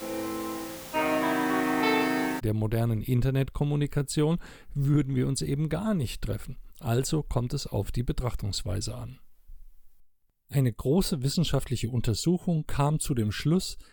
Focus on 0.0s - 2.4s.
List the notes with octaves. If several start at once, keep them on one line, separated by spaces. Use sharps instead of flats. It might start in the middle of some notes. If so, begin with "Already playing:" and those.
Already playing: A2 E3 C4
C3 D#3 F#3 D#4
E4
F#4
A4